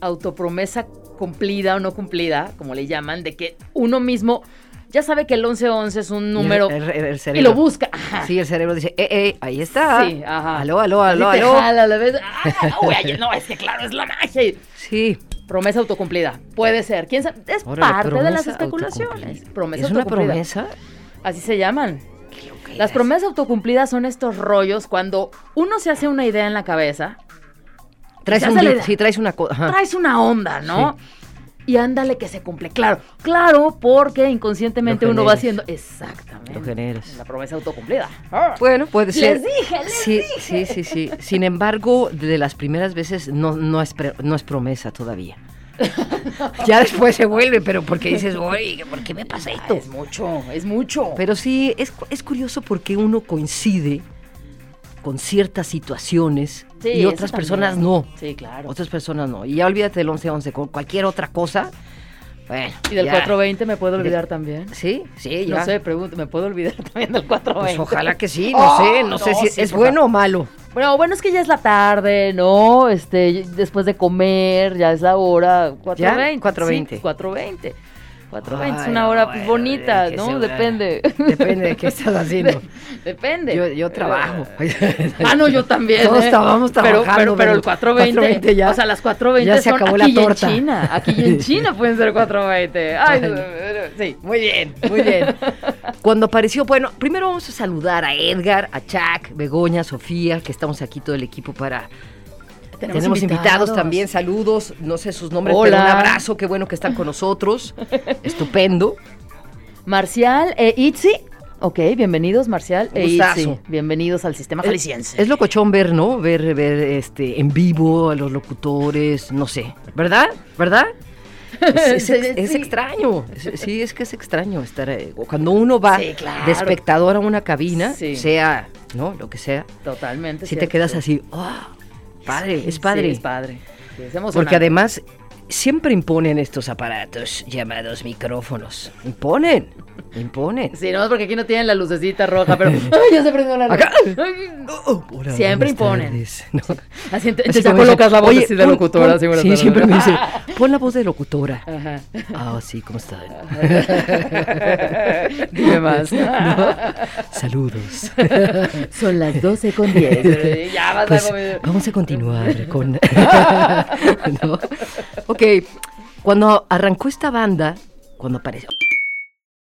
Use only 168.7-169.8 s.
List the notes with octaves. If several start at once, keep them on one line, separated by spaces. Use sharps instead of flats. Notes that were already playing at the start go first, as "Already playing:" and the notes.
G7
D7
C#7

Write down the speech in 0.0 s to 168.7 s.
autopromesa cumplida o no cumplida, como le llaman, de que uno mismo ya sabe que el 1111 es un número El- el- el y lo busca. Ajá. Sí, el cerebro dice, eh, eh, ahí está. Sí, ajá. Aló, aló, aló, te aló. jala, la ves, ah, uy, no, es que claro, es la magia. Sí. Promesa autocumplida. Puede ser. ¿Quién sabe? Es Órale, parte de las especulaciones. Promesa ¿Es una autocumplida. promesa? Así se llaman. Las promesas autocumplidas son estos rollos cuando uno se hace una idea en la cabeza, Traes un la sí, traes una cosa. traes una onda, ¿no? Y ándale que se cumple. Claro, claro, porque inconscientemente uno va haciendo. Exactamente. Lo generas. La promesa autocumplida. Bueno, puede ser. Les dije, les sí, dije. Sí, sí, sí. Sin embargo, de las primeras veces no, no, es, pre- no es promesa todavía. ya después se vuelve, pero porque dices, oye, ¿por qué me pasa Ah, esto? es mucho, es mucho. Pero sí, es, cu- es curioso porque uno coincide con ciertas situaciones Sí, y otras personas no. Sí, claro. Otras personas no. Y ya olvídate del 11-11, con cualquier otra cosa. Bueno. y del ya. 420 me puedo olvidar también. Sí, sí, ya. No sé, pregunto, ¿me puedo olvidar también del Pues 420? ojalá que sí, no Oh, sé, no, sé no, si sí, es bueno o malo. Bueno, bueno, es que ya es la tarde, ¿no? Este, después de comer, ya es la hora 4.20. 4:20. Sí, 4.20. 4.20 es una hora bonita, ¿no? Depende. Depende de qué estás haciendo. Depende. Yo, yo trabajo. Ah, no, yo también. Todos ¿eh? estábamos Pero- trabajando, Pero, pero, el pero 420, 4:20 ya- o sea, las 420 ya se son acabó la aquí y en torta. China. Aquí y en China pueden ser 420. Ay, sí. Muy bien, muy bien. Cuando apareció, bueno, primero vamos a saludar a Edgar, a Chuck, Begoña, Sofía, que estamos aquí todo el equipo para... Tenemos, invitados. también, saludos, no sé sus nombres, pero un abrazo, qué bueno que están con nosotros. Estupendo. Marcial e Itzi. Ok, bienvenidos, Marcial e. Itzi. Bienvenidos al sistema jalisciense. Es locochón ver, ¿no? Ver, ver este, en vivo a los locutores, no sé. ¿Verdad? ¿Verdad? Es, es- es- es Sí. extraño. Sí, es que es extraño estar. eh, cuando uno va Sí, claro. de espectador a una cabina, Sí. sea, ¿no? Lo que sea, Totalmente. si te quedas así, ¡ah! Padre, es padre. sí, es padre. Sí, es. Porque además siempre imponen estos aparatos llamados micrófonos. Imponen, imponen. Sí, no, porque aquí no tienen la lucecita roja, pero. ¡Ay, ya se prendió la luz! Acá. Ay, Oh, hola, Siempre imponen. No. Así, ent- Así entonces ya colocas la voz "Oye, así de pon- locutora. pon-". Sí, tardes. siempre me dice, Pon la voz de locutora. Ajá. Ah, sí, ¿cómo están? Dime más. ¿No? Saludos. Son las 12 con 10. ya vas Pues, a comer. vamos a continuar con... ¿No? Ok, cuando arrancó esta banda, cuando apareció,